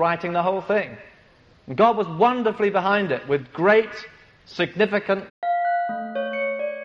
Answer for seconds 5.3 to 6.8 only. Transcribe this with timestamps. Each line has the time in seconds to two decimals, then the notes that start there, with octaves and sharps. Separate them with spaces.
5.43 F5
5.65 F#6
5.89 A3
6.15 C#5
6.33 C#7
6.59 D5